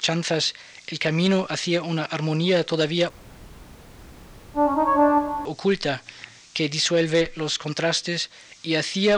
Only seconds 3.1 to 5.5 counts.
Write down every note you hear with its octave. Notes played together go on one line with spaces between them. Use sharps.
D4
C#4
D#4
C#5
D4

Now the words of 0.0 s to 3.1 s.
chanzas el camino hacia una armonía todavía